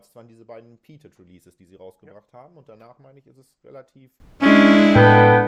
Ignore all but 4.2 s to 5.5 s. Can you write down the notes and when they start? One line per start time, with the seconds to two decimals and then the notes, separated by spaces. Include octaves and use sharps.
4.42 G#3 C#4 D4 E4
4.96 A2 B3 A4 B4 G5